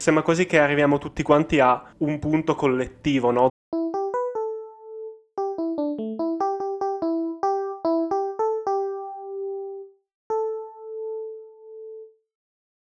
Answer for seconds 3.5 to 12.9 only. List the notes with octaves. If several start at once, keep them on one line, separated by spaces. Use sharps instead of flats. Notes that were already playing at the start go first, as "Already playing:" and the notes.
E4
G4
B4
A4
G4
E4
D4
A3
E4
G4
G4
G4
E4
G4
E4
G4
A4
G4
A4